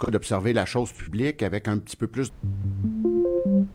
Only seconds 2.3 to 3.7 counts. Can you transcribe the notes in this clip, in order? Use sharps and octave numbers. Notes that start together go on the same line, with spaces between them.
G2
G2
A3
F4
C5
G3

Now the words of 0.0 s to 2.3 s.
cas d'observer la chose publique avec un petit peu plus